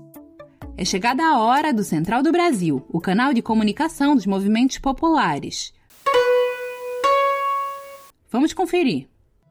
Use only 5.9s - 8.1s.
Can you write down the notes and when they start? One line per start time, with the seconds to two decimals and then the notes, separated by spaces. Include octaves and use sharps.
6.06 C#5
6.14 B4
7.04 C#5